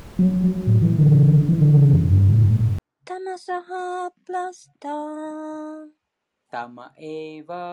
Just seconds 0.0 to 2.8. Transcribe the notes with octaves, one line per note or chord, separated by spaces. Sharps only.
F#3
A2
E3
D3
C#3
D3
E3
D3
C#3
F#2
G2
A2
A2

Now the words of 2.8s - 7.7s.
तमसः प्लस्ता तम एव